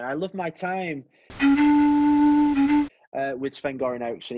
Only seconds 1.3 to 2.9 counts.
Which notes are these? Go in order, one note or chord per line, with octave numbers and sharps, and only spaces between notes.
C#4
D4
C#4
D4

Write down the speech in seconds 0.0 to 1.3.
I love my time.